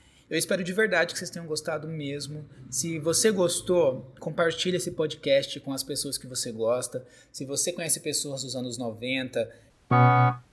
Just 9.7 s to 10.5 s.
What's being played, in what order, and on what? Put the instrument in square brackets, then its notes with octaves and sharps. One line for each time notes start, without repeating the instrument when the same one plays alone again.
[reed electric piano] B2 [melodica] B3 C#4 C#6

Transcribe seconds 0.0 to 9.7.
Eu espero de verdade que vocês tenham gostado mesmo. Se você gostou, compartilhe esse podcast com as pessoas que você gosta. Se você conhece pessoas dos anos 90,